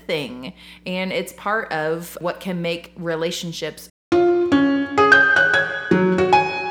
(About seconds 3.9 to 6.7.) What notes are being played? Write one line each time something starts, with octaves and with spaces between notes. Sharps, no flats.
F4
C#4
G#4
G6
F#6
G#6
F#3
F#4
G#5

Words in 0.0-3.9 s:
thing and it's part of what can make relationships